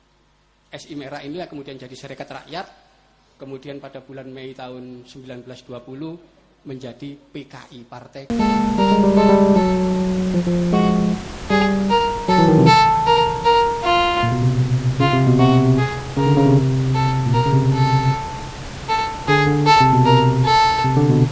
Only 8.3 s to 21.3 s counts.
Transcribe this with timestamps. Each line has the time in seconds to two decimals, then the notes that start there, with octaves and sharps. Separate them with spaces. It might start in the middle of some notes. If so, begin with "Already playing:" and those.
Already playing: A#3
8.39 G#3 A4
8.78 G3 A#4
8.92 G#3
9.03 G3
9.17 G#3 A4
9.29 G3
9.56 F#3 A4
10.34 F3
10.47 F3
10.73 G#3 F#4
11.50 G3 G#4
11.90 A#4
12.28 F#3 A4
12.38 E3
12.48 D#3
12.58 C3
12.67 A4
13.07 A#4
13.45 A#4
13.84 F4
14.23 A#2
14.32 B2
14.42 C3
15.00 C#3 F4
15.13 C3
15.27 B2
15.39 C3 F#4
15.78 G#4
16.17 C#3 A#4
16.26 D3
16.37 C#3
16.46 C3
16.95 A4
17.26 A#2
17.34 B2 A#4
17.46 C#3
17.53 C3
17.73 A4
18.89 A4
19.28 D3 G#4
19.47 D3
19.67 A4
19.81 C3
19.93 B2
20.06 C3 A#4
20.45 A4
20.84 C3
20.96 D3
21.10 B2